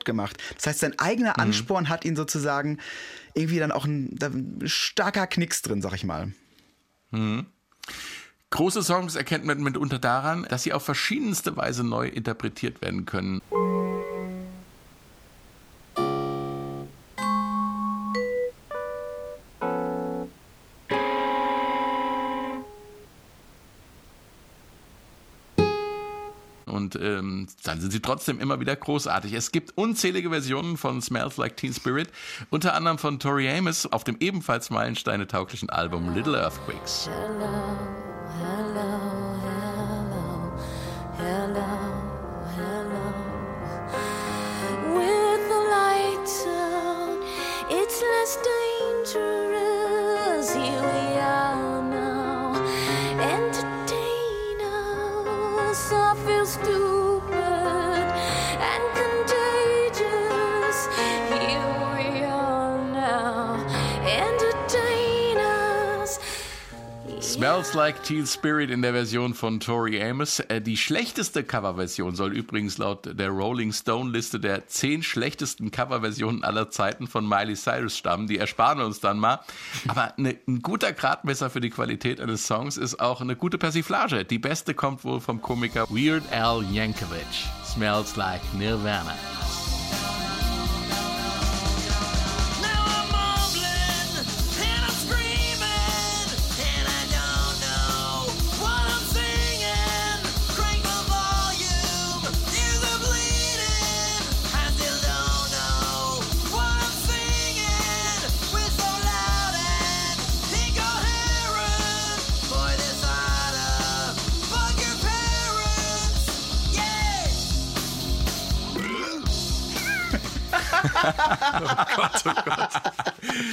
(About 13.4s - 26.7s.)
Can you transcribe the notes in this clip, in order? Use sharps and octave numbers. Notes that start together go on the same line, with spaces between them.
F#3 G#4 A#4 C6
C#2 D5
G#3 C5 C#6
B4
B4 D5
F3 B3 C#4 A4 B4
C4 C#4 G#4 G#5 B5
G#4